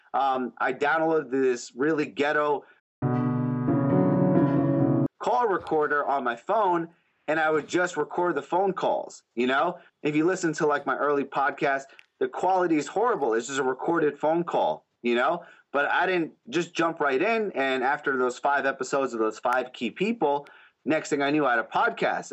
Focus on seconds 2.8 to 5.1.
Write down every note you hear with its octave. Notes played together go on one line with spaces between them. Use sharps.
B2 D3
C#3 E3
D3 F#3
D3 F#3
C#3 E3
C#3 E3
B2 D3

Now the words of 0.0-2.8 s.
Um, I downloaded this really ghetto